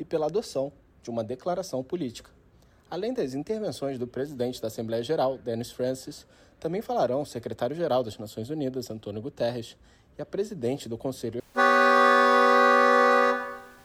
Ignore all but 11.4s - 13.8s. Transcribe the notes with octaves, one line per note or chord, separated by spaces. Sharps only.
B3 G4 B4 C#5